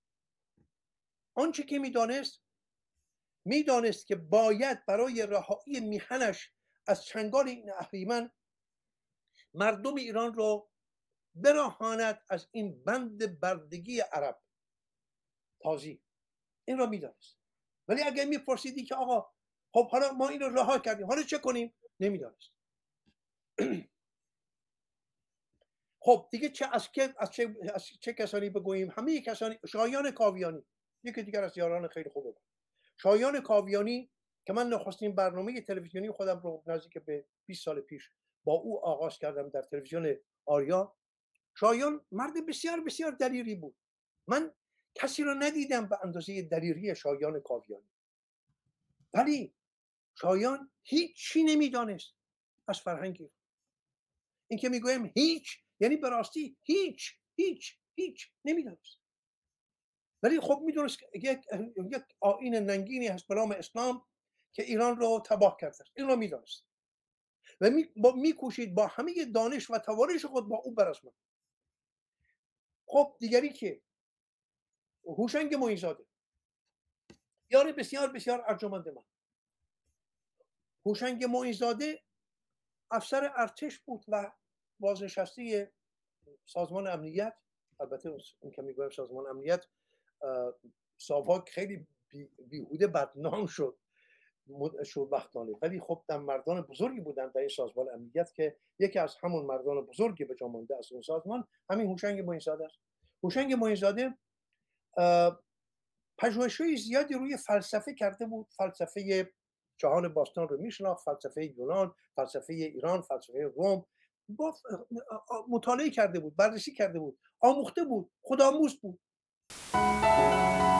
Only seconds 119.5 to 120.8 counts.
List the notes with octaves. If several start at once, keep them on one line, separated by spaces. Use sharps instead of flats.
C#2 F#5 B5
E5 A5
C#3 F#3 C#4
F#5 B5
F#5 B5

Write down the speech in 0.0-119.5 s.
آنچه که می‌دانست می‌دانست که باید برای رهایی میهنش از چنگال این اهریمن مردم ایران رو براهاند از این بند بردگی عرب. تازی. این را می‌دانست. ولی اگر میپرسیدی که آقا خب حالا ما این رو رها کردیم حالا چه کنیم؟ نمی‌دانست. خب دیگه چه از, که، از, چه, از چه کسانی بگوییم؟ همه کسانی شایان کاویانی. یکی دیگر از یاران خیلی خوبه شایان کاویانی که من نخستین برنامه تلویزیونی خودم رو نزدیک به 20 سال پیش با او آغاز کردم در تلویزیون آریا. شایان مرد بسیار بسیار دلیری بود. من کسی را ندیدم به اندازه دلیری شایان کاویانی. ولی شایان هیچی نمی‌دانست از فرهنگی. این که می‌گویم هیچ یعنی به راستی هیچ هیچ هیچ نمی‌دانست. ولی خب می‌دونست یک یک آین ننگینی هست به نام اسلام که ایران رو تباه کرده است. این رو می‌دانست. و میکوشید با همه دانش و توانش خود با او برسمد خب دیگری که؟ هوشنگ موینزاده یار بسیار بسیار ارجمند من هوشنگ موینزاده افسر ارتش بود و بازنشسته سازمان امنیت البته این که می‌گویم سازمان امنیت ساواک خیلی بیهوده بدنام شد. شوربختانه ولی خب در مردان بزرگی بودن در این سازمان امنیت که یکی از همون مردان بزرگی به جا از اون سازمان همین هوشنگ موینزاده است. هوشنگ موینزاده پژوهش‌های زیادی روی فلسفه کرده بود. فلسفه جهان باستان رو میشناخت فلسفه یونان فلسفه ایران فلسفه روم. مطالعه کرده بود بررسی کرده بود. آموخته بود خودآموز بود.